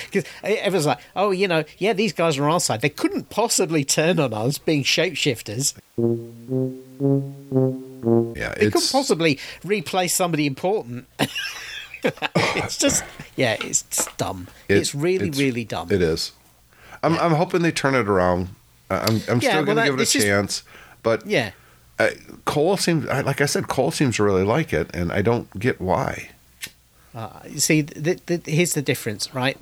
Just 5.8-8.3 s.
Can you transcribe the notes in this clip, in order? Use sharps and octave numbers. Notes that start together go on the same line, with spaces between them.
A#2
C3
C#3
C3
A#2